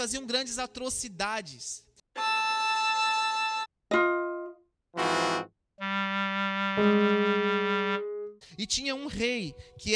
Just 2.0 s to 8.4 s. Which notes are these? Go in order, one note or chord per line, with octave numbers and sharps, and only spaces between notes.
A5 E6
F4 D#5
G#2 E3 F3 C4 F#4
G3
G#3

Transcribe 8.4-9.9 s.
E tinha um rei, que